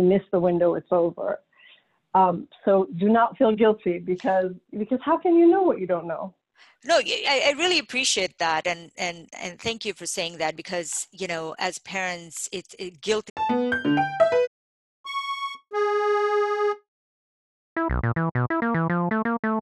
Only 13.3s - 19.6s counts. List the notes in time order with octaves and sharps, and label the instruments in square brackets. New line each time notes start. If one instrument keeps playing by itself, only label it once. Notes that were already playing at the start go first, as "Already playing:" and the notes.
[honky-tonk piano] A5
B3
G6
D3
G5
E5
B4
[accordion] C#6
G#4
[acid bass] E4
B1
A#2
E3
B2
E4
A#3
E3
F3
A3
A#3
A3